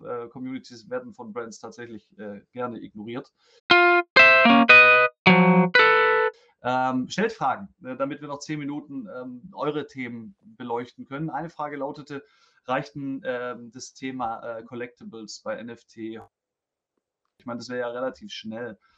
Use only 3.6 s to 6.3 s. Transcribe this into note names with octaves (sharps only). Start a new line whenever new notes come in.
F4
C5 E5
A#3 C#4
B4 D#5
F3 F#3
A4 B4